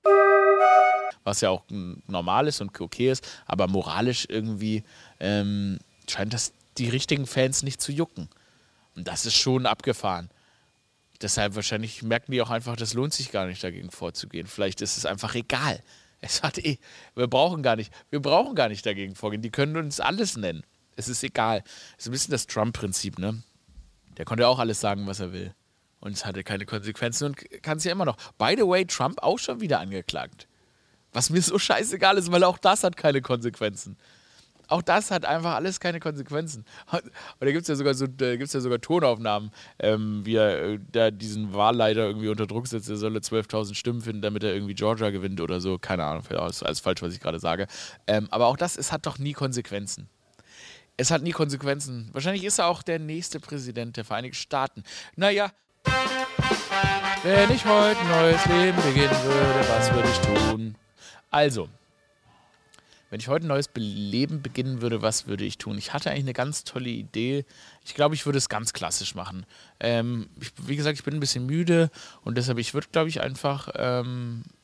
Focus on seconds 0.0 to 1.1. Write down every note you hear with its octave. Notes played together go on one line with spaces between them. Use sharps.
G4 D#5
F#5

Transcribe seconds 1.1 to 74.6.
was ja auch normal ist und okay ist, aber moralisch irgendwie ähm, scheint das die richtigen Fans nicht zu jucken. Und das ist schon abgefahren. Deshalb wahrscheinlich merken die auch einfach, das lohnt sich gar nicht dagegen vorzugehen. Vielleicht ist es einfach egal. Es hat eh, wir brauchen gar nicht, wir brauchen gar nicht dagegen vorgehen. Die können uns alles nennen. Es ist egal. Es ist ein bisschen das Trump-Prinzip, ne? Der konnte auch alles sagen, was er will. Und es hatte keine Konsequenzen und kann es ja immer noch. By the way, Trump auch schon wieder angeklagt. Was mir so scheißegal ist, weil auch das hat keine Konsequenzen. Auch das hat einfach alles keine Konsequenzen. Und da gibt es ja sogar so, gibt's ja sogar Tonaufnahmen, ähm, wie er äh, da diesen Wahlleiter irgendwie unter Druck setzt, er solle 12.000 Stimmen finden, damit er irgendwie Georgia gewinnt oder so. Keine Ahnung, vielleicht ist alles falsch, was ich gerade sage. Ähm, aber auch das, es hat doch nie Konsequenzen. Es hat nie Konsequenzen. Wahrscheinlich ist er auch der nächste Präsident der Vereinigten Staaten. Naja. Wenn ich heute ein neues Leben beginnen würde, was würde ich tun? Also, wenn ich heute ein neues Be- Leben beginnen würde, was würde ich tun? Ich hatte eigentlich eine ganz tolle Idee. Ich glaube, ich würde es ganz klassisch machen. Ähm, ich, wie gesagt, ich bin ein bisschen müde und deshalb, ich würde, glaube ich, einfach, ähm,